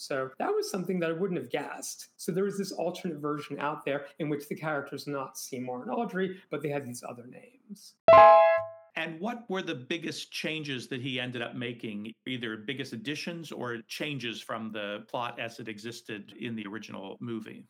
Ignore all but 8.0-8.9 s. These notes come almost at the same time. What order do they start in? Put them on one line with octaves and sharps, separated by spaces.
E5 C6 G#5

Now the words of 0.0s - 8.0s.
So that was something that I wouldn't have guessed. So there was this alternate version out there in which the characters not Seymour and Audrey, but they had these other names.